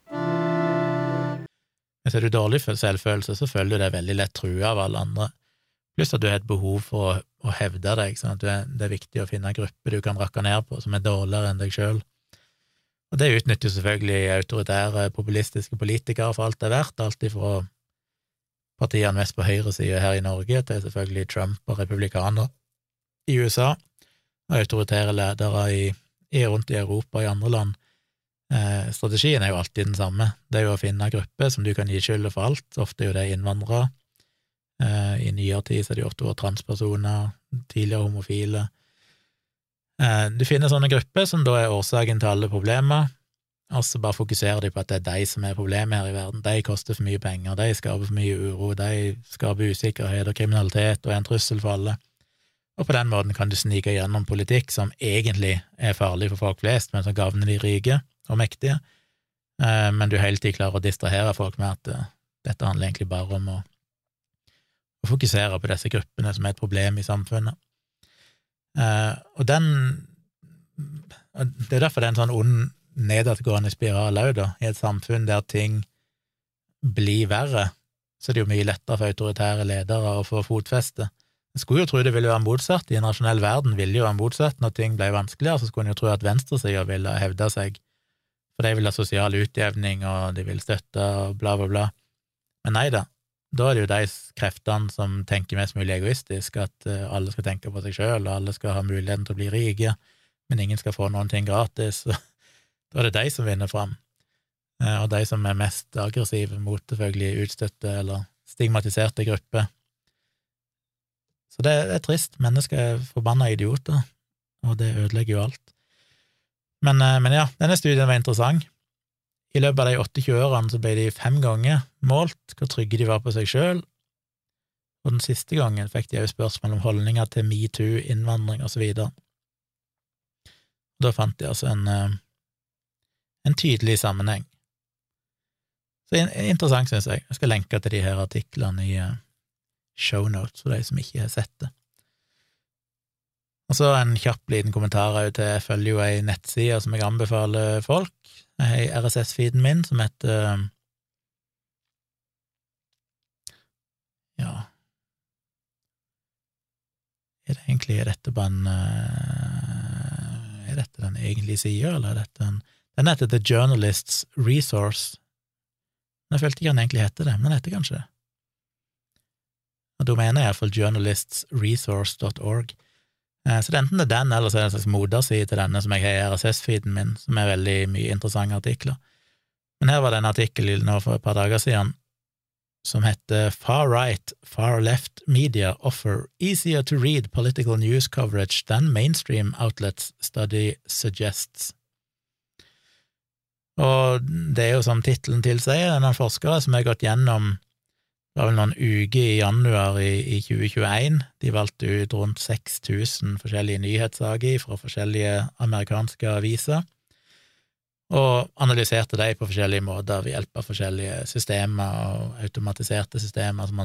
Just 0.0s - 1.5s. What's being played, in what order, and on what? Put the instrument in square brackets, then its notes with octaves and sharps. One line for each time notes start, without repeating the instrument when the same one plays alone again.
[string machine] C3 E3 A6 [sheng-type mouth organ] D4 [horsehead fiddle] F4 E5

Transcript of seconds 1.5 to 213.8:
Hvis du har dårlig selvfølelse, så føler du deg veldig lett trua av alle andre, pluss at du har et behov for å, å hevde deg, sånn at er, det er viktig å finne en gruppe du kan rakke ned på som er dårligere enn deg sjøl. Og det utnytter selvfølgelig autoritære, populistiske politikere for alt det er verdt, alt ifra partiene mest på høyresida her i Norge til selvfølgelig Trump og republikanere i USA, og autoritære ledere i, rundt i Europa og i andre land. Eh, strategien er jo alltid den samme, det er jo å finne grupper som du kan gi skylda for alt, ofte er jo det innvandrere. Eh, I nyere tid så det jo ofte vært transpersoner, tidligere homofile, Eh, du finner sånne grupper som da er årsaken til alle problemer, og så bare fokuserer de på at det er de som er problemet her i verden. De koster for mye penger, de skaper for mye uro, de skaper usikkerhet og kriminalitet og er en trussel for alle. Og på den måten kan du snike gjennom politikk som egentlig er farlig for folk flest, men som gagner de rike og mektige, eh, men du hele tiden klarer å distrahere folk med at eh, dette handler egentlig bare om å, å fokusere på disse gruppene som er et problem i samfunnet. Uh, og den Det er derfor det er en sånn ond, nedadgående spiral òg, da. I et samfunn der ting blir verre, så det er jo mye lettere for autoritære ledere å få fotfeste. Jeg skulle jo tro det ville være motsatt. I en rasjonell verden ville jo være motsatt. Når ting ble vanskeligere, så skulle en jo tro at venstresida ville hevde seg, for de vil ha sosial utjevning, og de vil støtte, og bla, bla, bla. Men nei da, da er det jo de kreftene som tenker mest mulig egoistisk, at eh, alle skal tenke på seg sjøl, og alle skal ha muligheten til å bli rike, men ingen skal få noen ting gratis. Da er det de som vinner fram. Eh, og de som er mest aggressive mot selvfølgelig utstøtte eller stigmatiserte grupper. Så det er trist. Mennesker er forbanna idioter, og det ødelegger jo alt. Men, eh, men ja, denne studien var interessant. I løpet av de 28 årene så ble de fem ganger målt hvor trygge de var på seg sjøl, og den siste gangen fikk de òg spørsmål om holdninger til metoo, innvandring osv. Da fant de altså en, eh, en tydelig sammenheng. Så interessant, synes jeg. Jeg skal lenke til de her artiklene i eh, shownotes for de som ikke har sett det. Og så en kjapp liten kommentar òg til Jeg følger jo ei nettside som jeg anbefaler folk. Jeg har RSS-feeden min som heter Ja Er det egentlig Er dette bare en eh, Er dette den egentlige sida, eller er dette en Den heter The Journalists Resource. Jeg følte ikke han egentlig heter det, men den heter kanskje det. Domenet er iallfall journalistsresource.org. Eh, så det er enten det er den, eller så er det en slags moderside til denne som jeg har i RSS-feeden min, som er veldig mye interessante artikler. Men her var det en artikkel nå for et par dager siden som heter Far Right, Far Left Media Offer Easier to Read Political News Coverage Than Mainstream Outlets Study Suggests. Og det er jo som tittelen tilsier, er noen forskere som har gått gjennom det var vel noen uker i januar i, i 2021. De valgte ut rundt 6000 forskjellige nyhetssaker fra forskjellige amerikanske aviser, og analyserte dem på forskjellige måter ved hjelp av forskjellige systemer og automatiserte systemer som